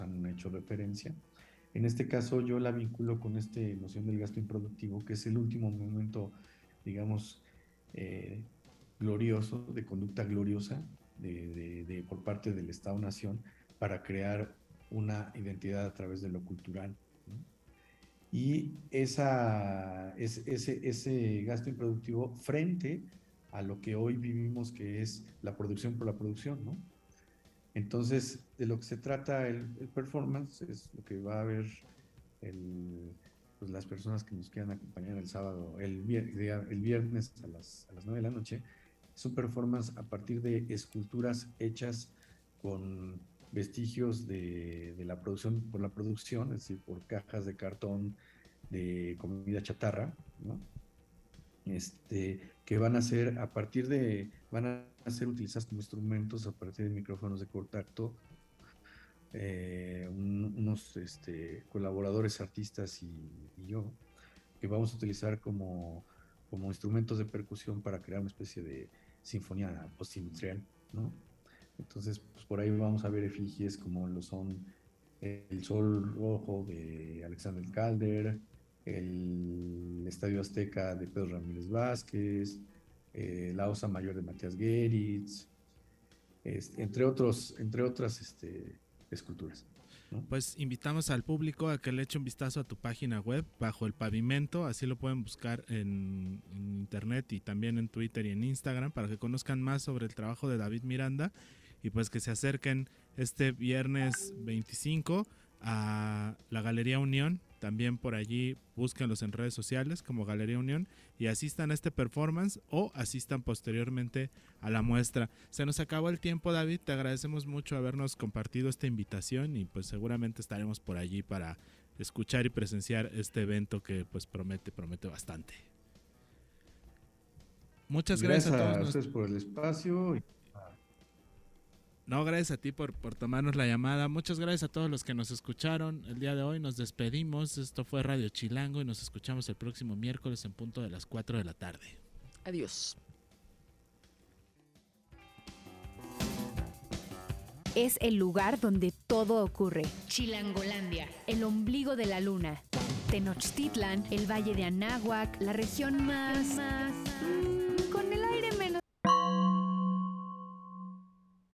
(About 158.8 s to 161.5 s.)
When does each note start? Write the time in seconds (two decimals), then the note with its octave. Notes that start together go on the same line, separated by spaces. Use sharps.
159.05 F#3 C6 C#6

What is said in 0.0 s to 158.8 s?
han hecho referencia. En este caso yo la vinculo con esta noción del gasto improductivo, que es el último momento, digamos, eh, glorioso, de conducta gloriosa de, por parte del Estado-Nación para crear una identidad a través de lo cultural. Y esa, es- ese, ese gasto improductivo frente a lo que hoy vivimos, que es la producción por la producción, ¿no? Entonces, de lo que se trata el, performance es lo que va a ver el, pues, las personas que nos quieran acompañar el sábado, el, viernes a las, a las 9 de la noche. Es un performance a partir de esculturas hechas con vestigios de, de la producción, por la producción, es decir, por cajas de cartón de comida chatarra, ¿no? Este, que van a ser a partir de, van a ser utilizadas como instrumentos a partir de micrófonos de contacto, eh, un- unos este, colaboradores artistas y, y yo, que vamos a utilizar como, como instrumentos de percusión para crear una especie de sinfonía postindustrial, ¿no? Entonces, pues por ahí vamos a ver efigies como lo son el Sol Rojo de Alexander Calder, el Estadio Azteca de Pedro Ramírez Vázquez, eh, la Osa Mayor de Matías Geritz, este, entre, otros, entre otras este, esculturas. Pues invitamos al público a que le eche un vistazo a tu página web bajo el pavimento, así lo pueden buscar en, en internet y también en Twitter y en Instagram para que conozcan más sobre el trabajo de David Miranda y pues que se acerquen este viernes 25 a la Galería Unión. También por allí búsquenlos en redes sociales como Galería Unión y asistan a este performance o asistan posteriormente a la muestra. Se nos acabó el tiempo, David. Te agradecemos mucho habernos compartido esta invitación y pues seguramente estaremos por allí para escuchar y presenciar este evento que pues promete, promete bastante. Muchas gracias, Gracias a todos. ustedes por el espacio. No, gracias a ti por, por tomarnos la llamada. Muchas gracias a todos los que nos escucharon el día de hoy. Nos despedimos. Esto fue Radio Chilango y nos escuchamos el próximo miércoles en punto de las 4 de la tarde. Adiós. Es el lugar donde todo ocurre. Chilangolandia, el ombligo de la luna. Tenochtitlan, el valle de Anáhuac, la región más... aire